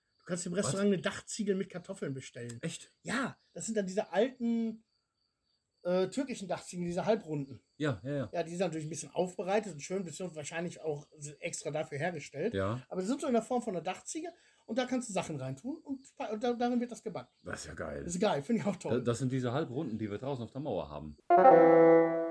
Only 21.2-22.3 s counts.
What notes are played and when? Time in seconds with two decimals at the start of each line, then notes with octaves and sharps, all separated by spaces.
21.30 F4
21.37 F#3
21.44 C4
21.50 E3